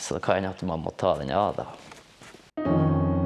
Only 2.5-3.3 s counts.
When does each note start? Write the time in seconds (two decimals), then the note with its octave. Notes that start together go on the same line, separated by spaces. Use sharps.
2.57 D#4
2.65 F2 D#3 C#4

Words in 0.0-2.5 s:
Så det kan hende at man må ta den av, da.